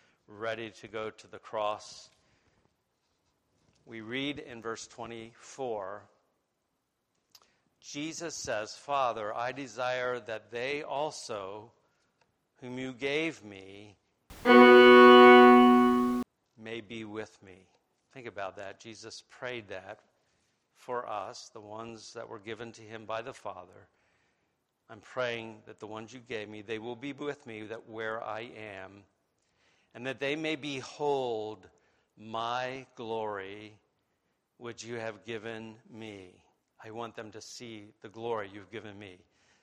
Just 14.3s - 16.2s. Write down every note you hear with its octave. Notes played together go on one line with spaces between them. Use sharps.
B3 F#4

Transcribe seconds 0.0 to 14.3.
ready to go to the cross, we read in verse 24 Jesus says, Father, I desire that they also, whom you gave me,